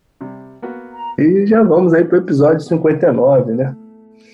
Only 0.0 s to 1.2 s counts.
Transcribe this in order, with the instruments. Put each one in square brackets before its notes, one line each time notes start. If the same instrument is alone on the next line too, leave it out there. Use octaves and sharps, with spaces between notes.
[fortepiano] C3 G3
A#3 B3 F#4
[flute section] A#5